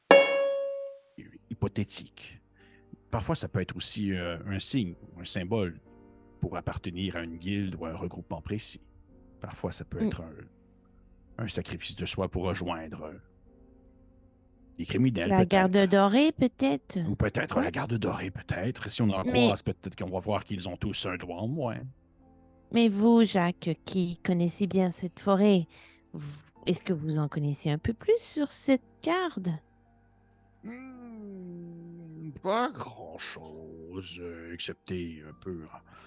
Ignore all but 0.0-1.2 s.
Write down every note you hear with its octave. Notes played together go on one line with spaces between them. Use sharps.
C#5